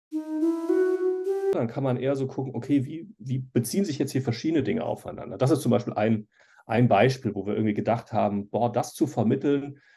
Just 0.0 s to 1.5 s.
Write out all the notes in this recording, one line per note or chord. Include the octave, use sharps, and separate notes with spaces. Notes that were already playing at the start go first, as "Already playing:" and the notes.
D#4
E4
F#4
G4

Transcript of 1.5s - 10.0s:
Dann kann man eher so gucken, okay, wie, wie beziehen sich jetzt hier verschiedene Dinge aufeinander? Das ist zum Beispiel ein, ein Beispiel, wo wir irgendwie gedacht haben, boah, das zu vermitteln,